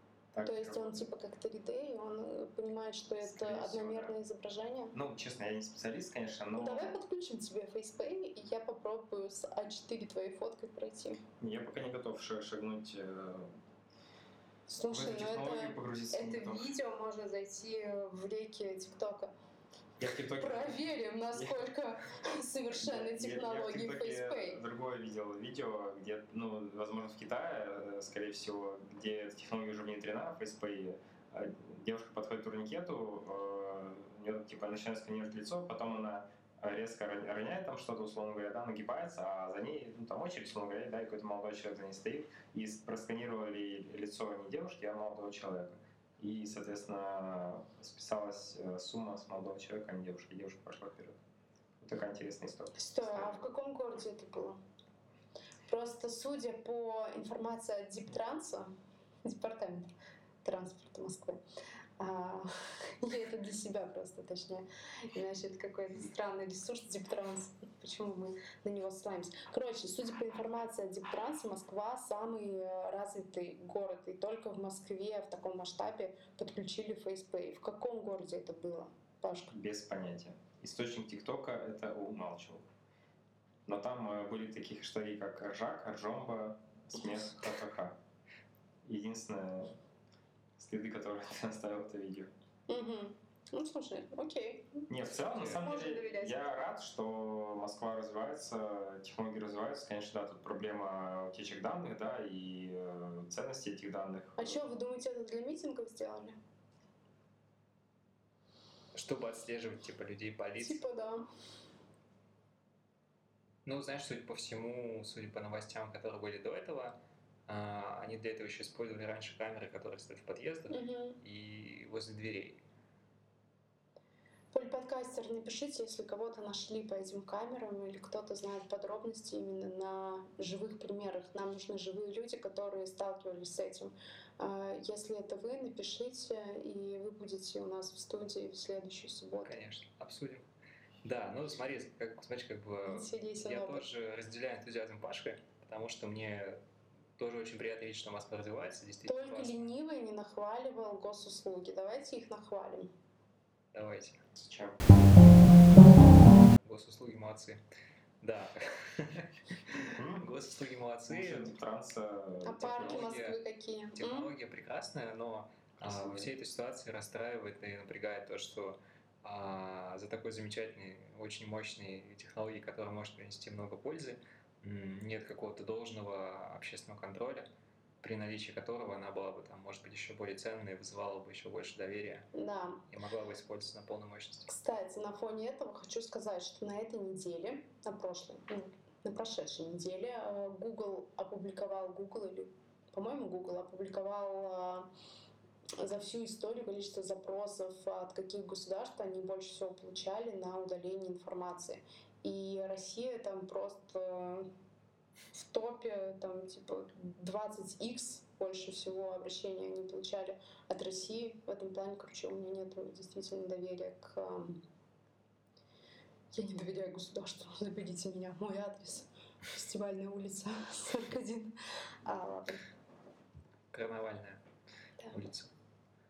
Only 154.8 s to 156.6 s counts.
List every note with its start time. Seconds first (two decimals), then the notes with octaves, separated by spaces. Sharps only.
154.89 G2
155.16 E1 F3
155.48 F3
155.76 D3 F#3 G3
155.97 A#1 F2 D#3 C#4
156.25 A#2 G3 A#3